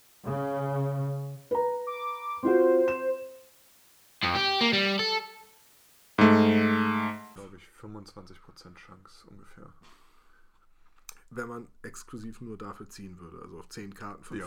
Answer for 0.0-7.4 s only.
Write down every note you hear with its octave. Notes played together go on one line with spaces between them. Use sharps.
C#3
B4 A#5
D6
C4 F4 F#4 C5
E7
F2
G4
A#3
G3
A4
G#2 A3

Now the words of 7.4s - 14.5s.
glaube ich, 25% Chance ungefähr. wenn man exklusiv nur dafür ziehen würde. Also auf 10 Karten von Ja.